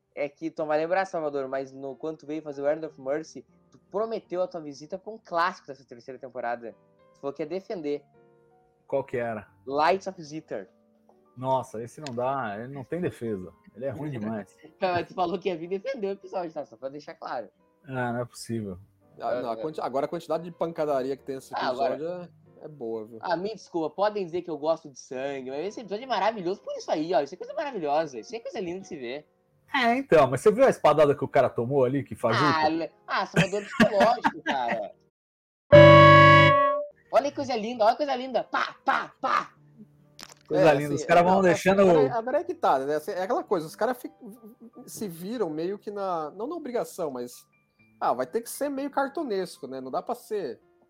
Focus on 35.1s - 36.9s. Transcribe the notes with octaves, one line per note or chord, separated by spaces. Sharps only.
G2 D3 C#4 E4 C#5 D5 B5